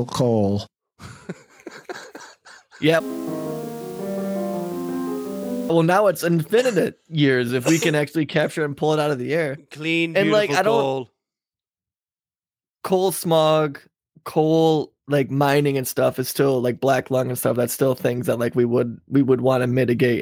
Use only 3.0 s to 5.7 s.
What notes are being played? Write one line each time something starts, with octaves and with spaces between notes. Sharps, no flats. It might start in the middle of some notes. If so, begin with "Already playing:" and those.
Already playing: G#3 C4
E4
D#3
A#3
A#3
F#3
G3
G3
F4
F3
C4
C4
G#4
G3
B3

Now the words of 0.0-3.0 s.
coal. Yeah,